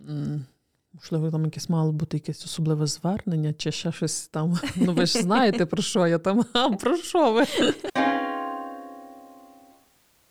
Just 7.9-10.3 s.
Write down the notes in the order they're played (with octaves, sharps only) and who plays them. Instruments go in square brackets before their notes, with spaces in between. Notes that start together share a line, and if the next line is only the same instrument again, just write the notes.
[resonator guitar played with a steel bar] C4 C#4 D#4 F4 G#4 B4